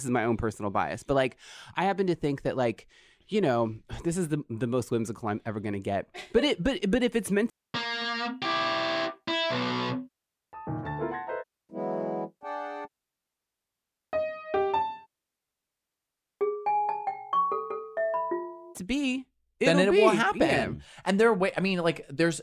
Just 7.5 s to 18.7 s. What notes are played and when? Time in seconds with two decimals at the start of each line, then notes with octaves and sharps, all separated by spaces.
7.75 A#3
8.42 E4 G4
9.28 E4
9.50 B1 B2
10.53 A5 D#6
10.67 F#1 A#2 D#3
10.83 D2 D3 A5 A6
10.99 A3 B3 E4 F4 A#4
11.11 F#5 A5 C6 G#6 A#6
11.27 A4 B4 C5 D#5 E5 A#5
11.70 E3 F#3 G#3 B3 E4
12.44 D4 G#4 D5 F#5 G5 A5
14.13 D#5
14.54 G4
14.74 A5
16.41 G#4
16.66 G#5
16.89 A5
17.07 G5
17.33 C#6
17.52 A4
17.70 A4
17.97 E5
18.14 B5
18.31 F4